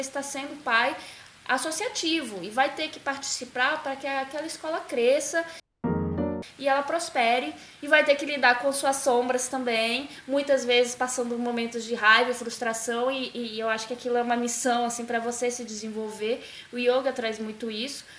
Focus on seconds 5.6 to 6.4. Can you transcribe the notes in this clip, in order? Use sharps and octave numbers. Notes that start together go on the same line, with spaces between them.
F2 D#3 G#3 A#3 A#4
F#3 A#3 D4 D5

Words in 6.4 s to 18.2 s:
e ela prospere e vai ter que lidar com suas sombras também, muitas vezes passando momentos de raiva frustração e, e eu acho que aquilo é uma missão assim para você se desenvolver. O yoga traz muito isso.